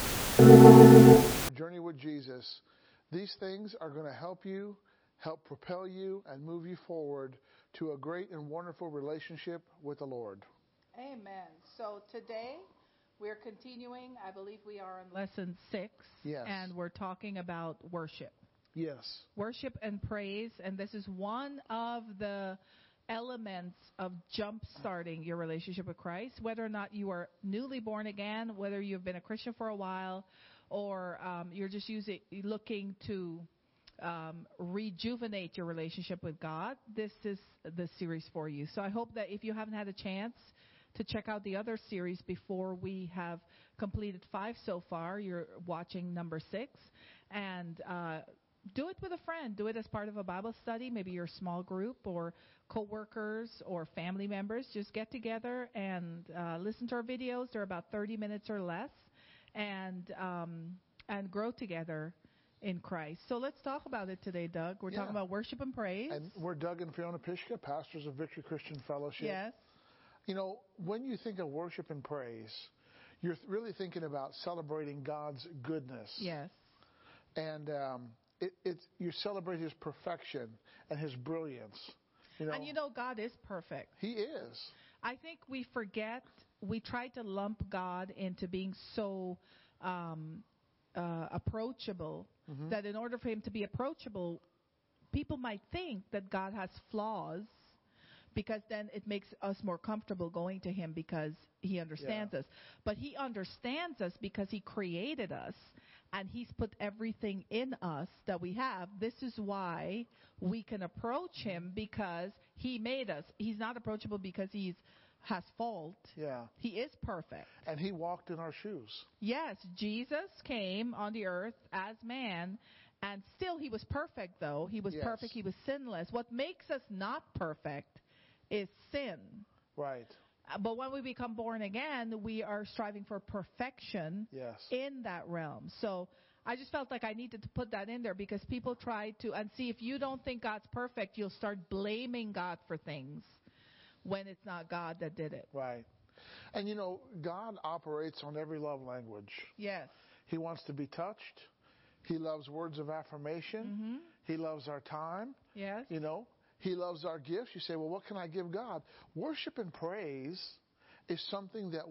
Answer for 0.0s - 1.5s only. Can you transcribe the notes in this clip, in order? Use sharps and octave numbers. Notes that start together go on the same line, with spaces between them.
C3 A3 A#3 F#4 A4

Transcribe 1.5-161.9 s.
journey with Jesus, these things are going to help you, help propel you, and move you forward to a great and wonderful relationship with the Lord. Amen. So today we're continuing, I believe we are on lesson six, Yes. and we're talking about worship. Yes. worship and praise, and this is one of the elements of jump starting your relationship with Christ, whether or not you are newly born again, whether you've been a Christian for a while, or um, you're just using looking to um, rejuvenate your relationship with God. This is the series for you. So I hope that if you haven't had a chance to check out the other series before we have completed five so far, you're watching number six, and uh, do it with a friend. Do it as part of a Bible study, maybe your small group or coworkers or family members. Just get together and uh, listen to our videos. They're about 30 minutes or less, and um, and grow together in Christ. So let's talk about it today, Doug. We're Yeah. talking about worship and praise. And we're Doug and Fiona Pishka, pastors of Victory Christian Fellowship. yes. You know, when you think of worship and praise, you're really thinking about celebrating God's goodness. Yes. and um, it, it's you celebrate His perfection and His brilliance. You know, And you know, God is perfect. He is. I think we forget, we try to lump God into being so um, uh, approachable that in order for him to be approachable, people might think that God has flaws because then it makes us more comfortable going to him because he understands Yeah. us. But he understands us because he created us and he's put everything in us that we have. This is why we can approach him because he made us. He's not approachable because he's has fault. Yeah, He is perfect. and He walked in our shoes. Yes, Jesus came on the earth as man, and still he was perfect, though. He was Yes. perfect, he was sinless. What makes us not perfect is sin. Right. Uh, But when we become born again, we are striving for perfection Yes. in that realm. So I just felt like I needed to put that in there because people try to, and see, if you don't think God's perfect, you'll start blaming God for things when it's not God that did it. Right. And you know, God operates on every love language. Yes. He wants to be touched. He loves words of affirmation. He loves our time. Yes. You know, He loves our gifts. You say, well, what can I give God? Worship and praise is something that